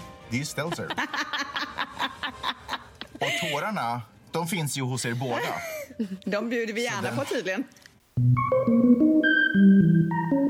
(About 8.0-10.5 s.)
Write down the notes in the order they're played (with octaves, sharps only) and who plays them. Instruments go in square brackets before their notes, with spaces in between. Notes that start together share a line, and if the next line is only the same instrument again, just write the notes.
[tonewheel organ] B2
C#6
C5
A#3
B3
D#4
G6
G3
E3
A#5
C#4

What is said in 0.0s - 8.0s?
det är ju Stelzer. Och tårarna, de finns ju hos er båda. De bjuder vi gärna den- på tydligen.